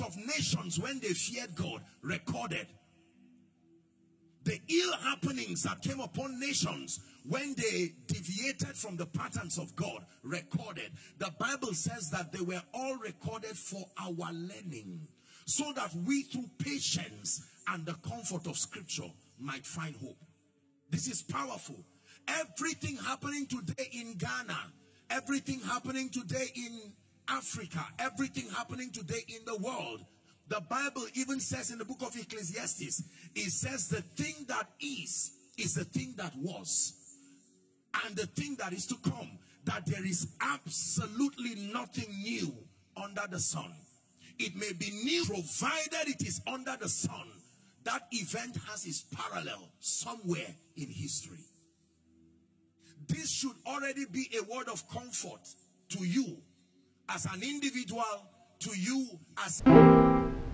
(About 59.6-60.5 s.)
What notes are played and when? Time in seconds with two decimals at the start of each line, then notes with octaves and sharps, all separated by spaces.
59.66 C4
59.69 E3
59.72 G4
59.75 A#3